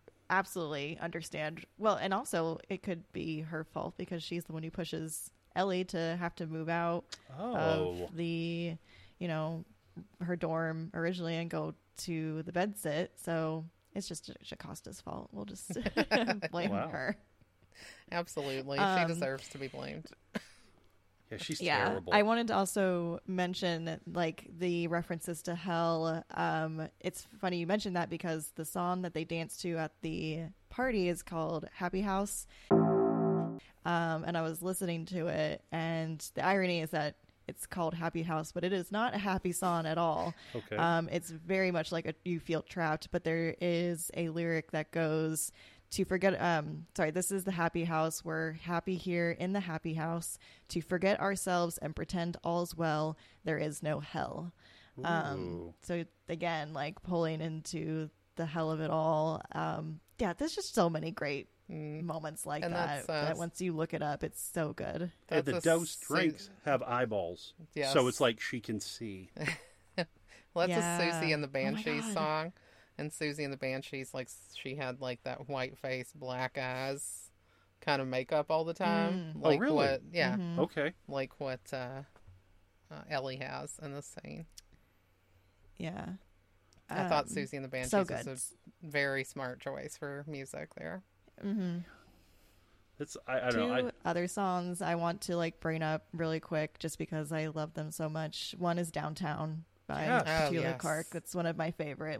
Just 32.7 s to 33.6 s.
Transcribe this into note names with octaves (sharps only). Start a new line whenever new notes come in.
A1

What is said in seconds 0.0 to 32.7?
absolutely understand. Well, and also it could be her fault because she's the one who pushes Ellie to have to move out Oh. of the, you know, her dorm originally and go to the bed sit. So it's just Jocasta's fault. We'll just blame Wow. her. Absolutely. she Um, deserves to be blamed. Yeah, she's yeah terrible. i wanted to also mention like the references to hell um it's funny you mentioned that because the song that they dance to at the party is called happy house